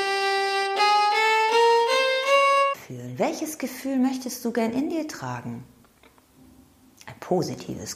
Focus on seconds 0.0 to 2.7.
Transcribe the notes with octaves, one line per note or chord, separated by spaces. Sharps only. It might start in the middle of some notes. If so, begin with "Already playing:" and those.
Already playing: G4
G#4
A4
A#4
C5
C#5